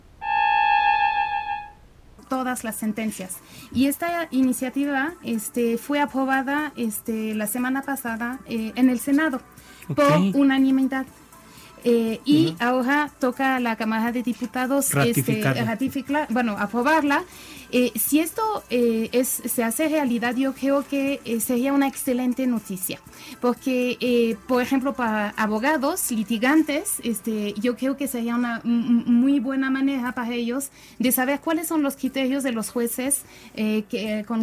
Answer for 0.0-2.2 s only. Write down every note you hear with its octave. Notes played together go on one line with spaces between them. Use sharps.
G#5 A5